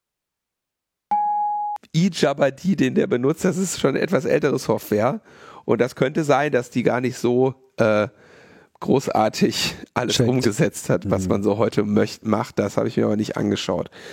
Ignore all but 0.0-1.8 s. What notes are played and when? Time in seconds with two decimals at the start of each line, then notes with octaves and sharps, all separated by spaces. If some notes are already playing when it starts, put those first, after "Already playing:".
1.11 G#5